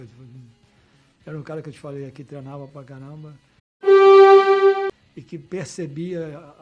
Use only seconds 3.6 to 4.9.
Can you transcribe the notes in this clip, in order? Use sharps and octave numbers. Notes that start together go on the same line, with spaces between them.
G4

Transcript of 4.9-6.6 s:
e que percebia